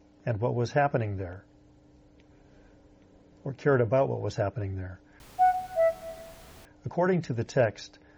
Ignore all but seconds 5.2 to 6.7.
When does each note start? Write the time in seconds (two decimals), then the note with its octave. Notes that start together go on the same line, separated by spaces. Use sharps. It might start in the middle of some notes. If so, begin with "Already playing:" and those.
5.39 F#5
5.76 E5